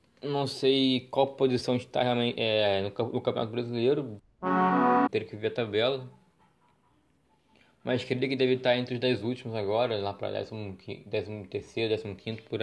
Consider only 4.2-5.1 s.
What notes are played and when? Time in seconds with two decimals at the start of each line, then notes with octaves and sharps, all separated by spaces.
4.43 C#3 F#3 A3 C#4 F#4
4.72 B3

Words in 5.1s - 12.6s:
Teria que ver a tabela. Mas creio que deve estar entre os 10 últimos agora, lá para 13, 15 por